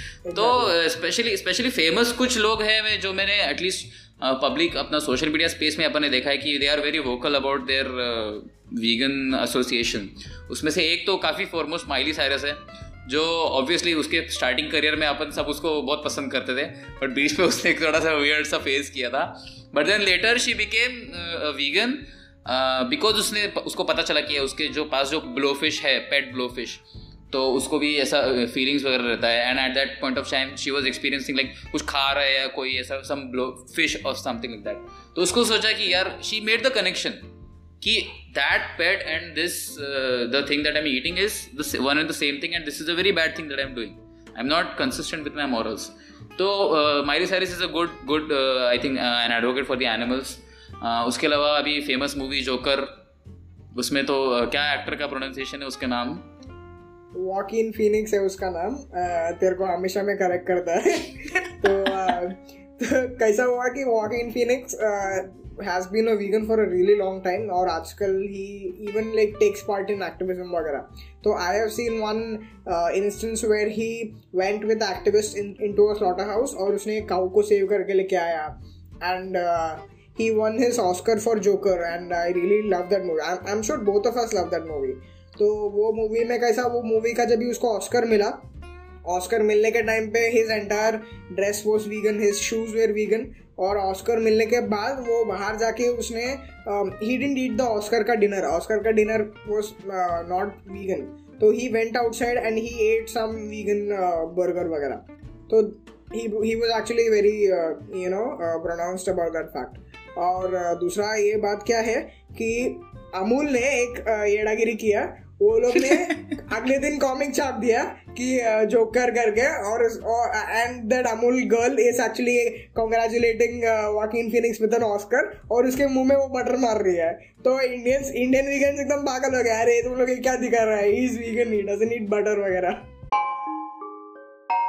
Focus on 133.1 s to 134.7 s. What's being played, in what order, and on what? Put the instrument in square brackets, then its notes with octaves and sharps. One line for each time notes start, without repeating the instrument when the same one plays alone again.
[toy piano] C#5 G#5 C6
D#4
G#4
C#5
C#5 F#5 A#5